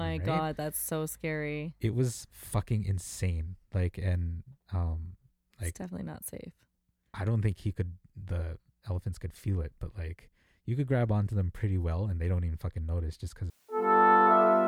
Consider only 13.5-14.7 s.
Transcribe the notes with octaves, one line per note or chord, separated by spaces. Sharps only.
G3 B3 F4 A4
E5